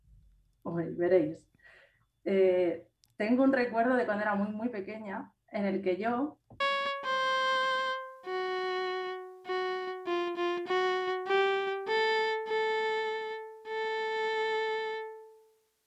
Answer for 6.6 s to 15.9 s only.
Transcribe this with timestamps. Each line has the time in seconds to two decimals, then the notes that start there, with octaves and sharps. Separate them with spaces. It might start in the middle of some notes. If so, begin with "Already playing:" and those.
Already playing: C#5
7.05 C5
8.26 F#4
9.47 F#4
10.07 F4
10.37 F4
10.67 F#4
11.27 G4
11.88 A4
12.48 A4
13.68 A4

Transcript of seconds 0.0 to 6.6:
Oye, veréis. Eh, tengo un recuerdo de cuando era muy, muy pequeña en el que yo